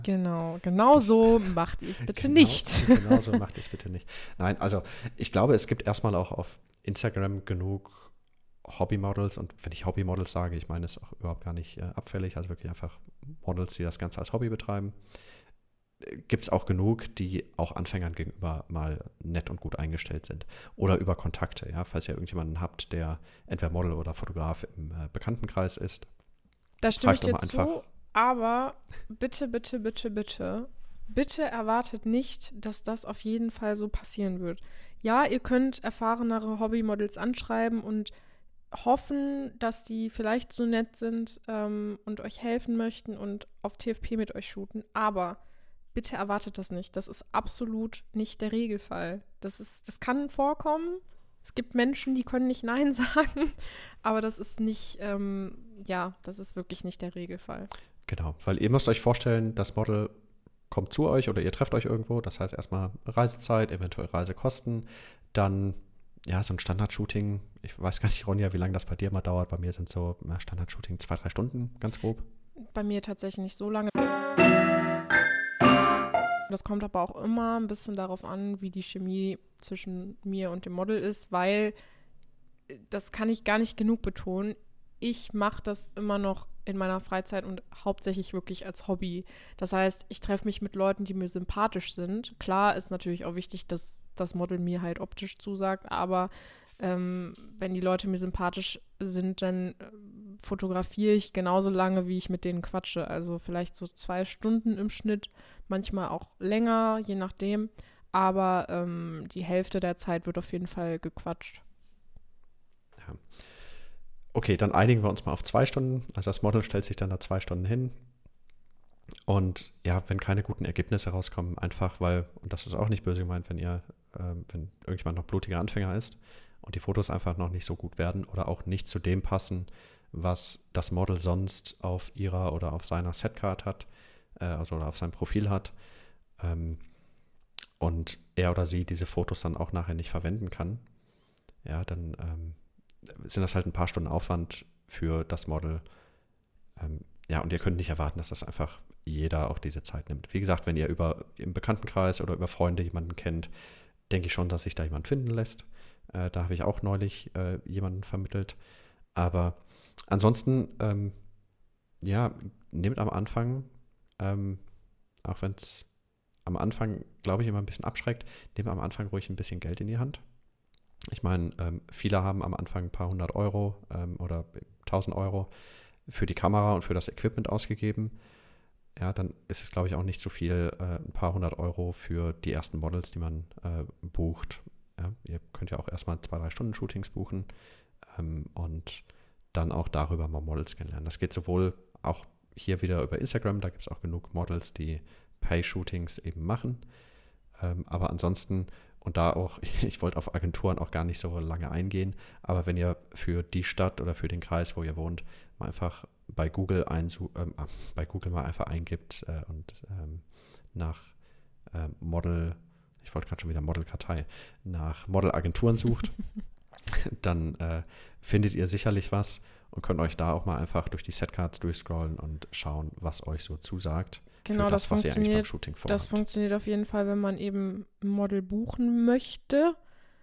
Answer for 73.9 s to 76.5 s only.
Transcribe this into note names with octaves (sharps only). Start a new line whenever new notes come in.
G3 C#4
E2 F#3 E5 E7
G6 A6 C7
C#2 G3 C4 D6 F7
F5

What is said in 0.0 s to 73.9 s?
Genau, genau das, so macht ihr es bitte genau, nicht. Genau so macht ihr es bitte nicht. Nein, also ich glaube, es gibt erstmal auch auf Instagram genug Hobbymodels und wenn ich Hobbymodels sage, ich meine es auch überhaupt gar nicht äh, abfällig, also wirklich einfach Models, die das Ganze als Hobby betreiben. Gibt es auch genug, die auch Anfängern gegenüber mal nett und gut eingestellt sind. Oder über Kontakte, ja, falls ihr irgendjemanden habt, der entweder Model oder Fotograf im äh, Bekanntenkreis ist. Da stimme ich dir zu, aber bitte, bitte, bitte, bitte, bitte erwartet nicht, dass das auf jeden Fall so passieren wird. Ja, ihr könnt erfahrenere Hobbymodels anschreiben und hoffen, dass die vielleicht so nett sind ähm, und euch helfen möchten und auf TFP mit euch shooten. Aber bitte erwartet das nicht. Das ist absolut nicht der Regelfall. Das, ist, das kann vorkommen. Es gibt Menschen, die können nicht Nein sagen, aber das ist nicht, ähm, ja, das ist wirklich nicht der Regelfall. Genau, weil ihr müsst euch vorstellen, das Model kommt zu euch oder ihr trefft euch irgendwo. Das heißt erstmal Reisezeit, eventuell Reisekosten, dann ja, so ein Standard-Shooting, ich weiß gar nicht, Ronja, wie lange das bei dir mal dauert. Bei mir sind so Standard-Shooting zwei, drei Stunden, ganz grob. Bei mir tatsächlich nicht so lange.